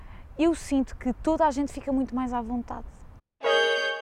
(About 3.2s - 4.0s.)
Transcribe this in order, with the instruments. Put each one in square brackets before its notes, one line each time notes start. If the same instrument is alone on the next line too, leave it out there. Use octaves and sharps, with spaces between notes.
[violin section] G#4 C#5 G6 [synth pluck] A#4 D#5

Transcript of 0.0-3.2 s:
eu sinto que toda a gente fica muito mais à vontade.